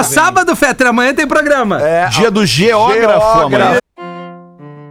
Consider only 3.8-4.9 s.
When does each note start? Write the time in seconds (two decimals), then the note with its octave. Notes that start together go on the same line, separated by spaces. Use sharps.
3.97 F3 C4 F4
4.58 D3